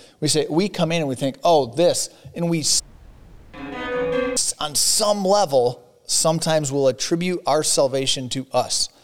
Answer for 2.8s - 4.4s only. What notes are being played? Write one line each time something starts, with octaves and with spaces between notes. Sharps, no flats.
G2 C#3
B3 D#4
F#2 E3 C#5
B3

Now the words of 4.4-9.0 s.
on some level sometimes will attribute our salvation to us.